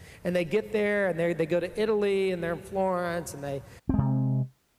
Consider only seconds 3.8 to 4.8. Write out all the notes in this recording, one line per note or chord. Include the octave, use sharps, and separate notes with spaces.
C3 G#3 C4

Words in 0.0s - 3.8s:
And they get there and they go to Italy and they're in Florence and they,